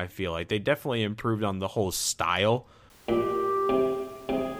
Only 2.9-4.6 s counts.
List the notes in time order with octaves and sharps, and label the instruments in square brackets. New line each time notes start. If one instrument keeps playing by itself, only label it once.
[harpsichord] A#2 [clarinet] G4
[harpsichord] C3
[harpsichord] C3 [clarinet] G#4